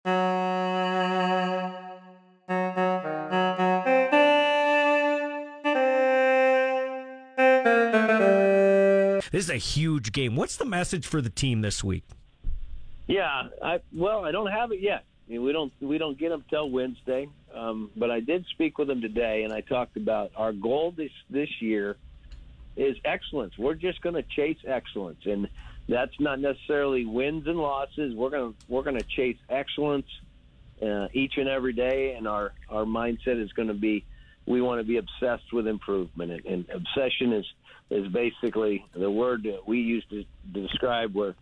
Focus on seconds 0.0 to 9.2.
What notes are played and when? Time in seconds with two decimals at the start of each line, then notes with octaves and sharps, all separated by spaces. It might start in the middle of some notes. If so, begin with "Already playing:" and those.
0.06 F#3
2.49 F#3
2.77 F#3
3.04 D#3
3.31 F#3
3.58 F#3
3.86 C4
4.13 D4
5.65 D4
5.75 C4
7.38 C4
7.65 A#3
7.93 A3
8.08 A3
8.20 G3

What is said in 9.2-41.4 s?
This is a huge game. What's the message for the team this week? Yeah, I well, I don't have it yet. I mean, we don't we don't get them till Wednesday. Um, but I did speak with them today, and I talked about our goal this this year is excellence. We're just going to chase excellence, and that's not necessarily wins and losses. We're going to we're going to chase excellence uh, each and every day, and our our mindset is going to be we want to be obsessed with improvement, and, and obsession is is basically the word that we use to, to describe where